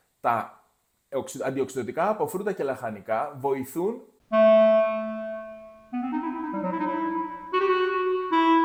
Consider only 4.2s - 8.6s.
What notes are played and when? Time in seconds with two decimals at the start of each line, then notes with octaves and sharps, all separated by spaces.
4.33 A3
5.93 B3
6.03 C4
6.12 D#4
6.23 E4
6.33 E4
6.43 D#4
6.53 G3
6.63 F#3
6.72 E4
6.79 D#4
6.86 E4
7.53 F#4
7.60 G4
7.68 F#4
8.32 E4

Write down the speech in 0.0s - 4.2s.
Τα αντιοξυδοτικά από φρούτα και λαχανικά βοηθούν